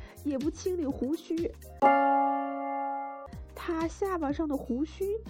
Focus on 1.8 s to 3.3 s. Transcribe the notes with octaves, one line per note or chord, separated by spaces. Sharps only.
C#4 D5 F5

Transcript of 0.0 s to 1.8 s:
也不清理胡须，